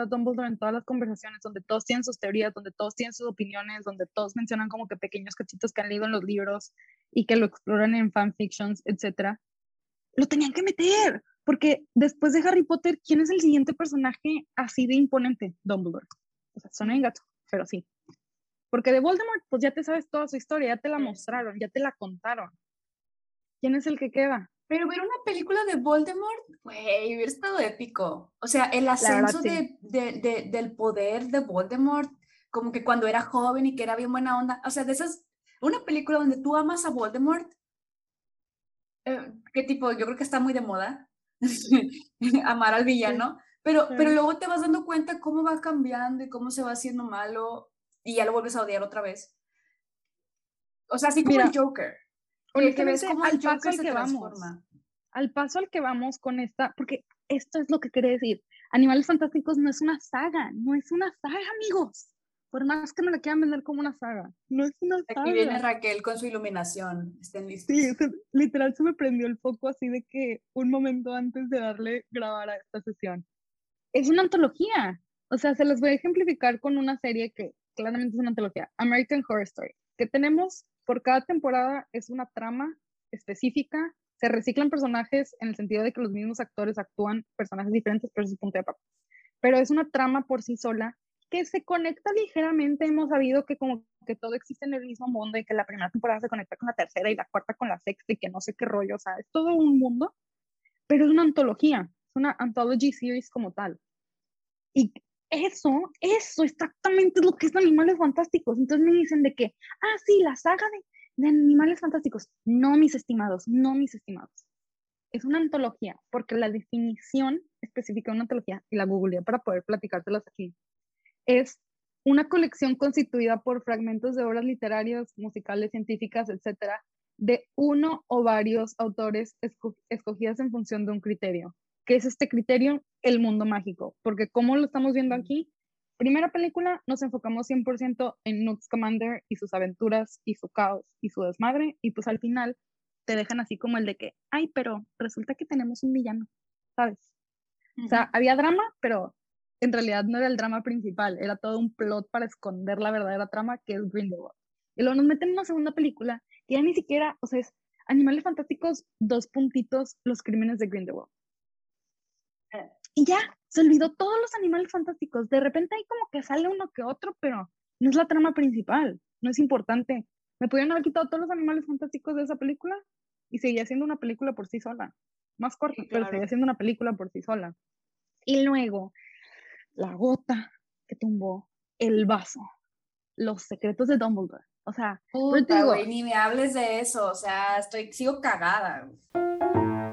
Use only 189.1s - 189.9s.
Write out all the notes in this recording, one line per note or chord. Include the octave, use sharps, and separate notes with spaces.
F4
F4 F#4 F5 G#5
A2 A#5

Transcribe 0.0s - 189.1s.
a Dumbledore en todas las conversaciones, donde todos tienen sus teorías, donde todos tienen sus opiniones, donde todos mencionan como que pequeños cachitos que han leído en los libros y que lo exploran en fanfictions, etcétera, lo tenían que meter, porque después de Harry Potter, ¿quién es el siguiente personaje así de imponente? Dumbledore. O sea, son en gato, pero sí. Porque de Voldemort, pues ya te sabes toda su historia, ya te la mostraron, ya te la contaron. ¿Quién es el que queda? Pero ver una película de Voldemort, güey, hubiera estado épico. O sea, el ascenso de, de, del poder de Voldemort, como que cuando era joven y que era bien buena onda. O sea, de esas una película donde tú amas a Voldemort, eh, ¿qué tipo? Yo creo que está muy de moda, amar al villano, pero, pero luego te vas dando cuenta cómo va cambiando y cómo se va haciendo malo y ya lo vuelves a odiar otra vez. O sea, así como el Joker. Que ves cómo al paso al que vamos, al paso al que vamos con esta, porque esto es lo que quiere decir. Animales Fantásticos no es una saga, no es una saga, amigos por más que me la quieran vender como una saga, no es una saga. Aquí viene Raquel con su iluminación, estén listos. Sí, literal se me prendió el foco así de que un momento antes de darle grabar a esta sesión. Es una antología, o sea, se los voy a ejemplificar con una serie que claramente es una antología, American Horror Story, que tenemos por cada temporada es una trama específica, se reciclan personajes en el sentido de que los mismos actores actúan personajes diferentes, pero es punto de Pero es una trama por sí sola que se conecta ligeramente, hemos sabido que como que todo existe en el mismo mundo y que la primera temporada se conecta con la tercera y la cuarta con la sexta y que no sé qué rollo, o sea, es todo un mundo, pero es una antología, es una anthology series como tal. Y eso, eso exactamente es lo que es Animales Fantásticos. Entonces me dicen de que, ah, sí, la saga de, de Animales Fantásticos. No, mis estimados, no, mis estimados. Es una antología, porque la definición específica de una antología, y la googleé para poder platicártelas aquí, es una colección constituida por fragmentos de obras literarias, musicales, científicas, etcétera, de uno o varios autores escogidas en función de un criterio. ¿Qué es este criterio? El mundo mágico. Porque como lo estamos viendo aquí, primera película nos enfocamos 100% en Nux Commander y sus aventuras y su caos y su desmadre. Y pues al final te dejan así como el de que, ay, pero resulta que tenemos un villano, ¿sabes? O sea, había drama, pero en realidad no era el drama principal, era todo un plot para esconder la verdadera trama que es Grindelwald. Y luego nos meten en una segunda película que ya ni siquiera, o sea, es Animales Fantásticos, dos puntitos, los crímenes de Grindelwald. Y ya, se olvidó todos los animales fantásticos. De repente hay como que sale uno que otro, pero no es la trama principal, no es importante. Me pudieron haber quitado todos los animales fantásticos de esa película y seguía siendo una película por sí sola. Más corta, pero seguía siendo una película por sí sola. Y luego la gota que tumbó el vaso, los secretos de Dumbledore. O sea, ni me hables de eso, o sea, estoy, sigo cagada.